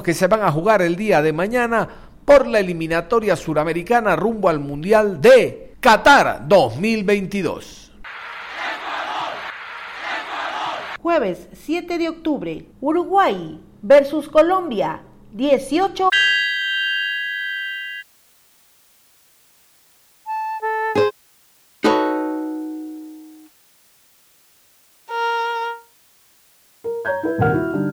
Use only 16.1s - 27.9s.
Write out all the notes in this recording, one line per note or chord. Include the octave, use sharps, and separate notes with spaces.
G6 G#6 B6 F7 G7
A5
A4
G#4 C5
D#4 F#4 A4 B4 C#5
A#4
A#4
C#5 A#5 G6 G#6
E4 B4
D#1 C2 D#3 A#4 F#5 F6
E4 F#4
D3 G3 D#4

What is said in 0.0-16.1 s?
que se van a jugar el día de mañana por la eliminatoria suramericana rumbo al Mundial de Qatar 2022. Jueves 7 de octubre, Uruguay versus Colombia, 18